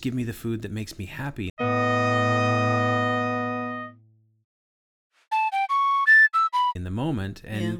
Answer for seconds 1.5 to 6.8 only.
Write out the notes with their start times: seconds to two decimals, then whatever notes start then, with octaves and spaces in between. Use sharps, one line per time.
1.60 A2 B3 D#5
5.32 A5
5.52 G5
5.70 C#6
6.07 A6
6.34 E6
6.53 B5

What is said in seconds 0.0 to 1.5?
give me the food that makes me happy